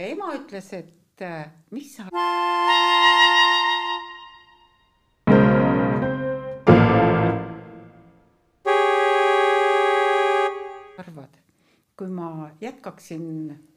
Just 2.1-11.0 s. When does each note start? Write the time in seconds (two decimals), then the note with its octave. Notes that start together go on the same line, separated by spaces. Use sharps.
2.13 F4 A5 C6
2.67 A#5
5.27 B1 C#3 G#3 A#4 C5
6.02 C4 C5
6.67 A1 A#2 F3 A4 F5 D6
8.66 G4 G#4 C#5